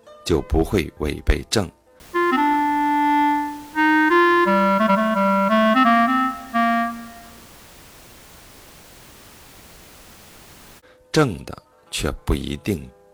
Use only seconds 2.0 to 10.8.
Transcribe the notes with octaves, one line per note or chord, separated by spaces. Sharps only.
F4
C4
D4
D#4
F4
G3
A3
G3
A3
G3
A3
C4
A#3
C4
A#3